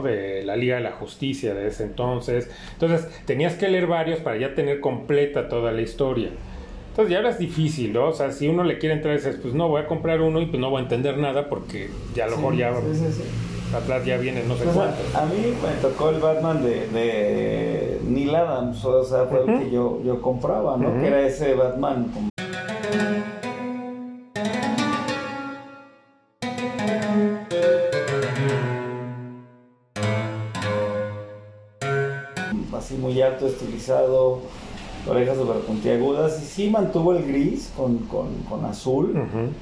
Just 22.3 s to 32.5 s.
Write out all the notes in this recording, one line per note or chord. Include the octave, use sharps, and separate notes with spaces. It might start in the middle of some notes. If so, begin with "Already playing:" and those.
F#3
F#3
A3
G#3
F#3
G#3
B3
G#3
A3
B3
C#4
D4
C#4
C#4
B3
B3
G#3
A3
G#3
F3
F#3
D3
C#3
B2
C#3
B2
G#2
A2
F#2
G#2
C#3
F#3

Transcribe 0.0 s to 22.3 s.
De la Liga de la Justicia de ese entonces. Entonces, tenías que leer varios para ya tener completa toda la historia. Entonces, ya ahora es difícil, ¿no? O sea, si uno le quiere entrar, dices, pues no, voy a comprar uno y pues no voy a entender nada porque ya a lo mejor ya atrás ya viene no sé cuánto. A mí me tocó el Batman de, de Neil Adams, o sea, fue el que yo, yo compraba, ¿no? Que era ese Batman